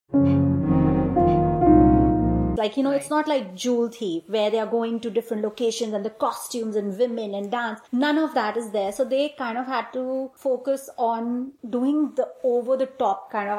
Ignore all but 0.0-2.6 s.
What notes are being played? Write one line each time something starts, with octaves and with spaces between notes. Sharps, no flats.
F#1 F#2 C#3 F3 C#4
F1 F2 D#3 F#3 C4
F#1 F2 D#3 F4
F4
C2 A#2 F#3 C#4 D#4
C2 A#2 F3 A#3